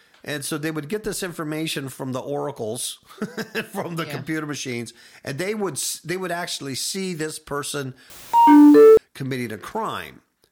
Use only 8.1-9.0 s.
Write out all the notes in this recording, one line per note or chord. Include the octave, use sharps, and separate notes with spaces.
A#5
D4
A4